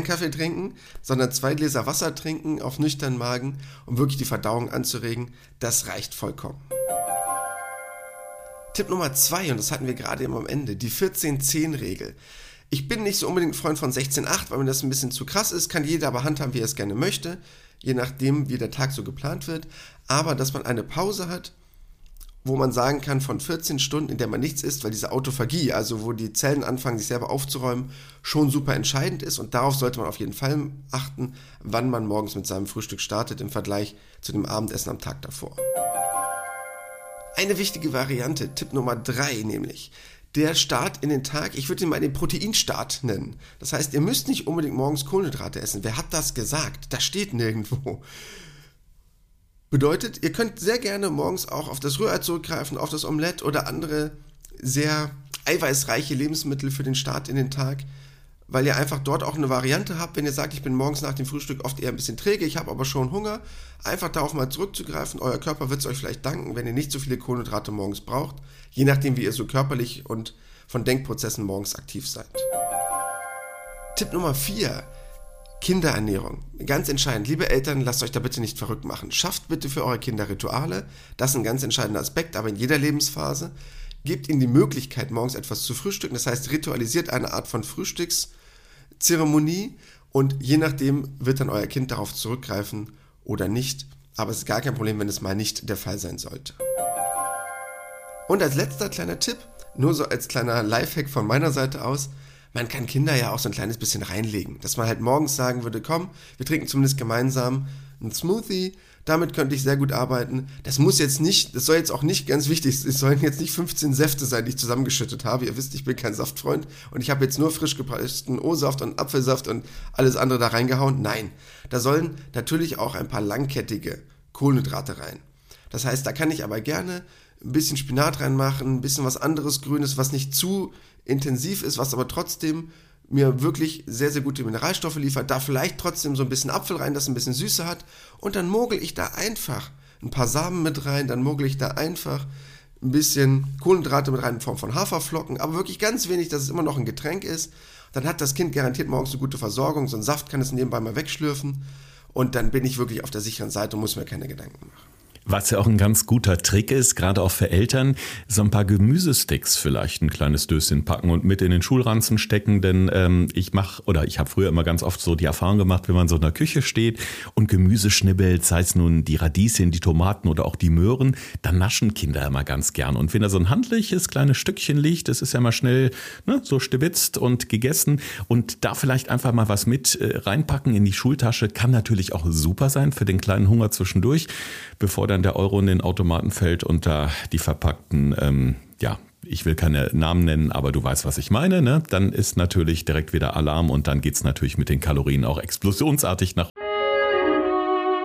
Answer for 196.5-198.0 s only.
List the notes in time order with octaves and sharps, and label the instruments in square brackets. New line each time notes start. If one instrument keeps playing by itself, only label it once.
[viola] G#4 [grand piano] D#5
[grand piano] C#5
C#5
B4
F#4
D#4
D#4
[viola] F#4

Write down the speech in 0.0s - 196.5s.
Kaffee trinken, sondern zwei Gläser Wasser trinken auf nüchternen Magen, um wirklich die Verdauung anzuregen, das reicht vollkommen. Tipp Nummer zwei, und das hatten wir gerade eben am Ende, die 14-10-Regel. Ich bin nicht so unbedingt Freund von 16-8, weil mir das ein bisschen zu krass ist, kann jeder aber handhaben, wie er es gerne möchte, je nachdem, wie der Tag so geplant wird, aber dass man eine Pause hat, wo man sagen kann, von 14 Stunden, in der man nichts isst, weil diese Autophagie, also wo die Zellen anfangen, sich selber aufzuräumen, schon super entscheidend ist. Und darauf sollte man auf jeden Fall achten, wann man morgens mit seinem Frühstück startet im Vergleich zu dem Abendessen am Tag davor. Eine wichtige Variante, Tipp Nummer 3 nämlich, der Start in den Tag, ich würde ihn mal den Proteinstart nennen. Das heißt, ihr müsst nicht unbedingt morgens Kohlenhydrate essen. Wer hat das gesagt? Das steht nirgendwo. Bedeutet, ihr könnt sehr gerne morgens auch auf das Rührei zurückgreifen, auf das Omelett oder andere sehr eiweißreiche Lebensmittel für den Start in den Tag, weil ihr einfach dort auch eine Variante habt, wenn ihr sagt, ich bin morgens nach dem Frühstück oft eher ein bisschen träge, ich habe aber schon Hunger, einfach darauf mal zurückzugreifen. Euer Körper wird es euch vielleicht danken, wenn ihr nicht so viele Kohlenhydrate morgens braucht, je nachdem, wie ihr so körperlich und von Denkprozessen morgens aktiv seid. Tipp Nummer 4 Kinderernährung. Ganz entscheidend. Liebe Eltern, lasst euch da bitte nicht verrückt machen. Schafft bitte für eure Kinder Rituale. Das ist ein ganz entscheidender Aspekt, aber in jeder Lebensphase. Gebt ihnen die Möglichkeit, morgens etwas zu frühstücken. Das heißt, ritualisiert eine Art von Frühstückszeremonie und je nachdem wird dann euer Kind darauf zurückgreifen oder nicht. Aber es ist gar kein Problem, wenn es mal nicht der Fall sein sollte. Und als letzter kleiner Tipp, nur so als kleiner Lifehack von meiner Seite aus, man kann Kinder ja auch so ein kleines bisschen reinlegen. Dass man halt morgens sagen würde, komm, wir trinken zumindest gemeinsam einen Smoothie, damit könnte ich sehr gut arbeiten. Das muss jetzt nicht, das soll jetzt auch nicht ganz wichtig, es sollen jetzt nicht 15 Säfte sein, die ich zusammengeschüttet habe. Ihr wisst, ich bin kein Saftfreund und ich habe jetzt nur frisch gepressten O-Saft und Apfelsaft und alles andere da reingehauen. Nein, da sollen natürlich auch ein paar langkettige Kohlenhydrate rein. Das heißt, da kann ich aber gerne ein bisschen Spinat reinmachen, ein bisschen was anderes Grünes, was nicht zu intensiv ist, was aber trotzdem mir wirklich sehr, sehr gute Mineralstoffe liefert. Da vielleicht trotzdem so ein bisschen Apfel rein, das ein bisschen Süße hat. Und dann mogel ich da einfach ein paar Samen mit rein, dann mogel ich da einfach ein bisschen Kohlenhydrate mit rein in Form von Haferflocken, aber wirklich ganz wenig, dass es immer noch ein Getränk ist. Dann hat das Kind garantiert morgens eine gute Versorgung, so ein Saft kann es nebenbei mal wegschlürfen und dann bin ich wirklich auf der sicheren Seite und muss mir keine Gedanken machen. Was ja auch ein ganz guter Trick ist, gerade auch für Eltern, so ein paar Gemüsesticks vielleicht ein kleines Döschen packen und mit in den Schulranzen stecken, denn ähm, ich mache oder ich habe früher immer ganz oft so die Erfahrung gemacht, wenn man so in der Küche steht und Gemüse schnibbelt, sei es nun die Radieschen, die Tomaten oder auch die Möhren, dann naschen Kinder immer ganz gern. Und wenn da so ein handliches kleines Stückchen liegt, das ist ja mal schnell ne, so stewitzt und gegessen und da vielleicht einfach mal was mit äh, reinpacken in die Schultasche, kann natürlich auch super sein für den kleinen Hunger zwischendurch, bevor dann der Euro in den Automaten fällt und da die verpackten, ähm, ja, ich will keine Namen nennen, aber du weißt, was ich meine, ne? dann ist natürlich direkt wieder Alarm und dann geht's natürlich mit den Kalorien auch explosionsartig nach